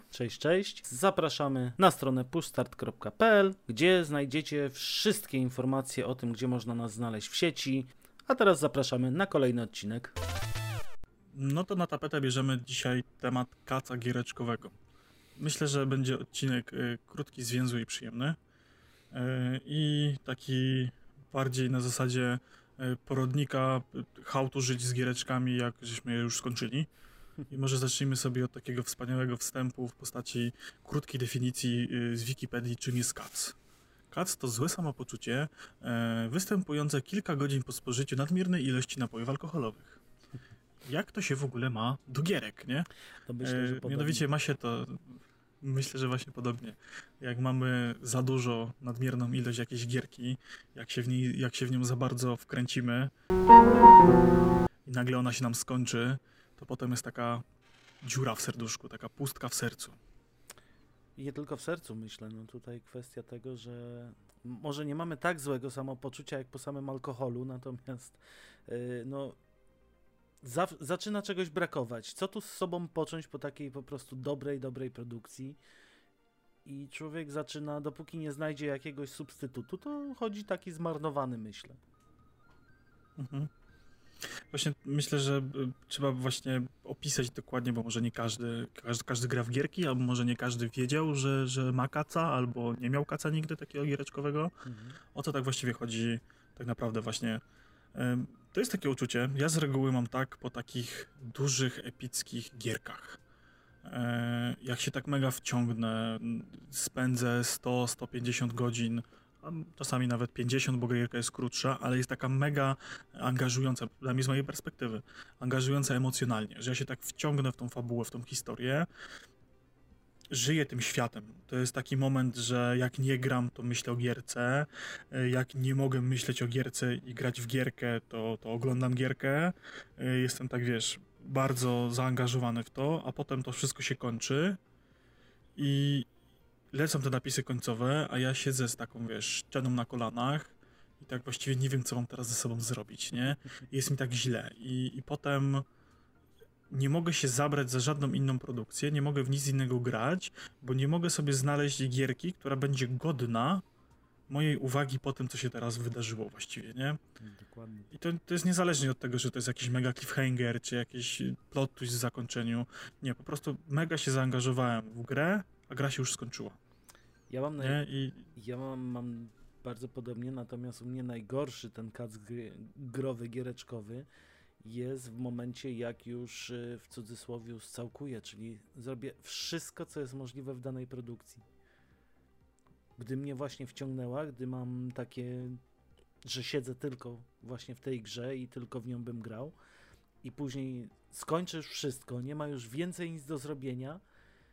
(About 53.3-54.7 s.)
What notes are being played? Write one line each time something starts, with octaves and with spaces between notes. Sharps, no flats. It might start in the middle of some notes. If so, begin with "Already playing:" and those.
Already playing: F#3
A#3 A#5
G#3
B3
A#3
F#3 A#5
F3
B2